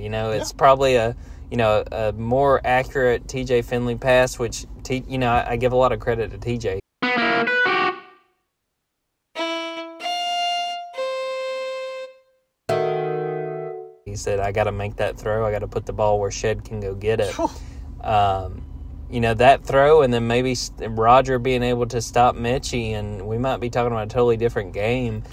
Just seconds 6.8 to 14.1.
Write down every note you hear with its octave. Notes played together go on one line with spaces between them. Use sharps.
B3
A#3 E4
B4
F#4 G4
E4
F5
C5
D#3 F#4 A4 E5 F#5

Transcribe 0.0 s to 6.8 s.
You know, it's yeah. probably a you know a more accurate TJ Finley pass, which T, you know I, I, give a lot of credit to TJ.